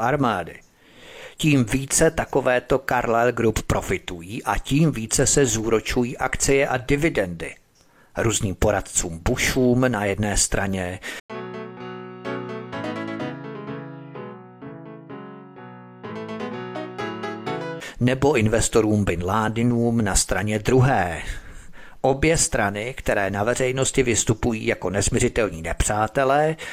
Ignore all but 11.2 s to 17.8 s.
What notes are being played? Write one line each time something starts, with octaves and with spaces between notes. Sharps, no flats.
B2 F#3 A3
A3
B2 F#3
B2 F#3 A3 C#4
A3
A2 E3 A3 C#4
B3 D#4
C#4 E4
C#4 E4
C#3 E3 B3 D#4
A3
G#3
C#3 E3 A3
B2 F#3 G#3 B3
C#3 E3 A3
A3
C#3 F#3 G#3
B2 F#3
A2 G#3
E3
A3
A3
G#3 B3
B2 F#3
D#4 F#4
A2 F#3 E4 G#4
E4 G#4
C#3 E3 F#4 A4
B4